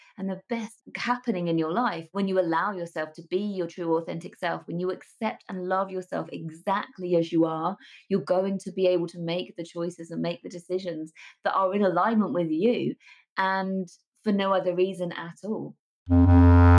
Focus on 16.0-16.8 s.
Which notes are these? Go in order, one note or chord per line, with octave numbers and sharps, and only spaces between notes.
F2
F2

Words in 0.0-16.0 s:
and the best happening in your life when you allow yourself to be your true authentic self, when you accept and love yourself exactly as you are, you're going to be able to make the choices and make the decisions that are in alignment with you and for no other reason at all.